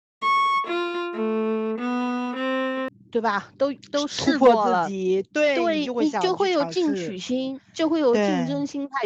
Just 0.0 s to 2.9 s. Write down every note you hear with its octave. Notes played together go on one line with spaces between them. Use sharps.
C#6
F4
A3
B3
C4